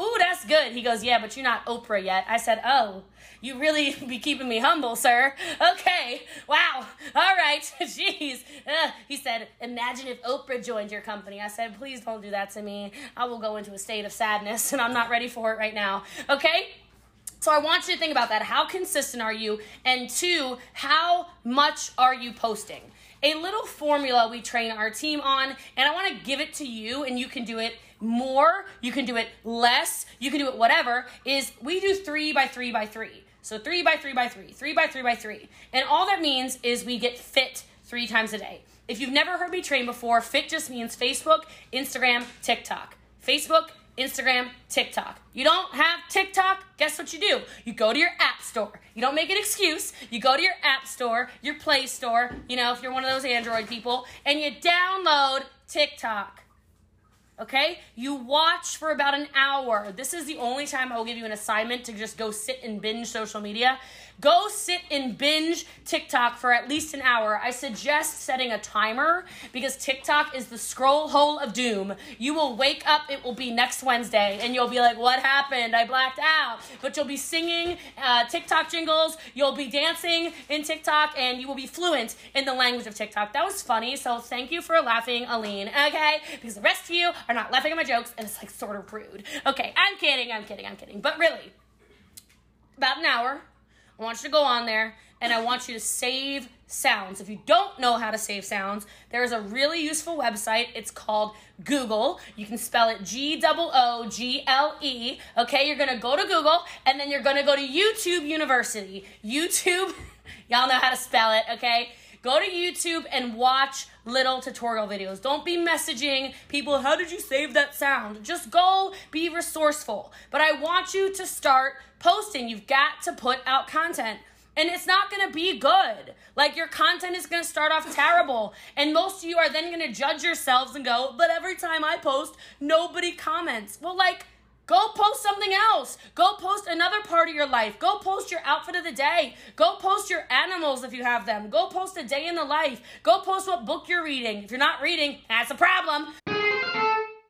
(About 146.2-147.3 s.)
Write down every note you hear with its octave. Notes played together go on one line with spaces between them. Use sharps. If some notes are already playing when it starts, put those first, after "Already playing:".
G#4
G#4
C5
F5
A4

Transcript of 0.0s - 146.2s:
Ooh, that's good. He goes, Yeah, but you're not Oprah yet. I said, Oh, you really be keeping me humble, sir. Okay, wow. All right, jeez. Uh, he said, Imagine if Oprah joined your company. I said, Please don't do that to me. I will go into a state of sadness and I'm not ready for it right now. Okay? So I want you to think about that. How consistent are you? And two, how much are you posting? A little formula we train our team on, and I want to give it to you, and you can do it more, you can do it less, you can do it whatever. Is we do three by three by three. So three by three by three, three by three by three. And all that means is we get fit three times a day. If you've never heard me train before, fit just means Facebook, Instagram, TikTok. Facebook, Instagram, TikTok. You don't have TikTok? Guess what you do? You go to your app store. You don't make an excuse. You go to your app store, your Play Store, you know, if you're one of those Android people, and you download TikTok. Okay? You watch for about an hour. This is the only time I will give you an assignment to just go sit and binge social media. Go sit and binge TikTok for at least an hour. I suggest setting a timer because TikTok is the scroll hole of doom. You will wake up, it will be next Wednesday, and you'll be like, What happened? I blacked out. But you'll be singing uh, TikTok jingles, you'll be dancing in TikTok, and you will be fluent in the language of TikTok. That was funny, so thank you for laughing, Aline, okay? Because the rest of you are not laughing at my jokes, and it's like sort of rude. Okay, I'm kidding, I'm kidding, I'm kidding. But really, about an hour I want you to go on there and I want you to save sounds. If you don't know how to save sounds, there is a really useful website. It's called Google. You can spell it G O O G L E. Okay, you're gonna go to Google and then you're gonna go to YouTube University. YouTube, y'all know how to spell it, okay? Go to YouTube and watch little tutorial videos. Don't be messaging people, how did you save that sound? Just go be resourceful. But I want you to start posting. You've got to put out content. And it's not gonna be good. Like your content is gonna start off terrible. And most of you are then gonna judge yourselves and go, but every time I post, nobody comments. Well, like, Go post something else. Go post another part of your life. Go post your outfit of the day. Go post your animals if you have them. Go post a day in the life. Go post what book you're reading. If you're not reading, that's a problem.